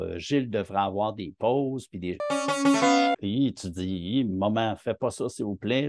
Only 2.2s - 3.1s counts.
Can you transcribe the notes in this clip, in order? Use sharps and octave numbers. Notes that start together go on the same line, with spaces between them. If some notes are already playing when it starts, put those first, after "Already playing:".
Already playing: D5
C#4
C#4
C#4
A3
B3 F5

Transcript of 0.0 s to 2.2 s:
euh, Gilles devrait avoir des pauses, puis des.